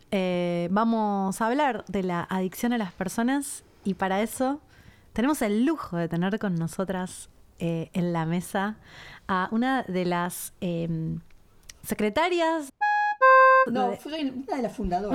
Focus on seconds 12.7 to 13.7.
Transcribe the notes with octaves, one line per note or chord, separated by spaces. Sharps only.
G#5
C5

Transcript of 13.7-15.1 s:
No, de- soy una de las fundadoras.